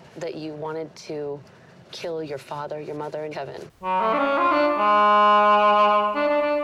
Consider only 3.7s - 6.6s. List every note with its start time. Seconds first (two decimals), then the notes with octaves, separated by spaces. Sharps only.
3.83 F#3
4.01 A3
4.13 D4
4.19 C#4
4.38 F4
4.51 D4
4.78 G#3
6.15 D4
6.28 D4
6.42 D4